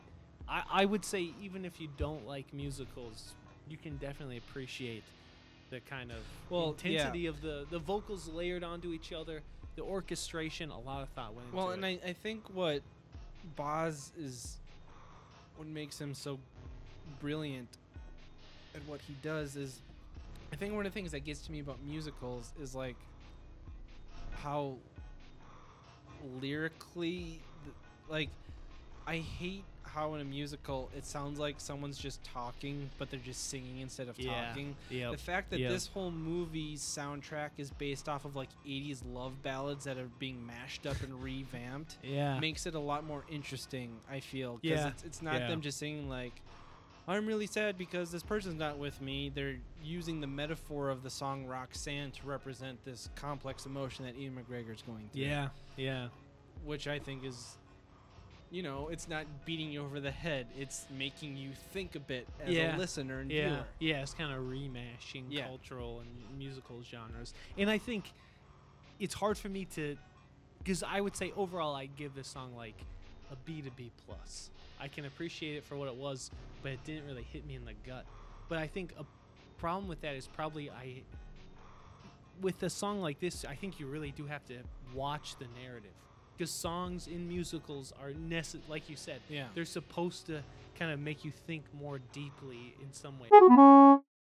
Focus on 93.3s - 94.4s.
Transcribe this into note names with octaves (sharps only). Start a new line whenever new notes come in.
G#4
F#4
B3
C#4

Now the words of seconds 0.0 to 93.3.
I, I would say even if you don't like musicals, you can definitely appreciate the kind of Well, intensity of the the vocals layered onto each other, the orchestration. A lot of thought went into Well, it. Well, and I, I think what Baz is, what makes him so brilliant at what he does is, I think one of the things that gets to me about musicals is like how lyrically, like, I hate how in a musical it sounds like someone's just talking, but they're just singing instead of Yeah. talking. Yep. The fact that Yep. this whole movie's soundtrack is based off of like 80s love ballads that are being mashed up and revamped yeah, makes it a lot more interesting, I feel. 'cause Yeah. It's, it's not Yeah. them just singing like, I'm really sad because this person's not with me. They're using the metaphor of the song Roxanne to represent this complex emotion that Ewan McGregor's going through. yeah, yeah, Which I think is, you know, it's not beating you over the head. It's making you think a bit as Yeah. a listener and yeah, viewer. yeah. It's kind of remashing Yeah. cultural and musical genres, and I think it's hard for me to, because I would say overall I give this song like a B to B plus. I can appreciate it for what it was, but it didn't really hit me in the gut. But I think a problem with that is probably I with a song like this, I think you really do have to watch the narrative because songs in musicals are necessary. Like you said, Yeah. they're supposed to kind of make you think more deeply in some way